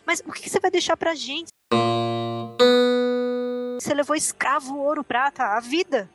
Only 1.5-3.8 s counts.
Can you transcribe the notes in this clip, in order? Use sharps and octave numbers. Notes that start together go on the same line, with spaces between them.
A#2
B3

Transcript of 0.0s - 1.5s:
Mas o que você vai deixar pra gente?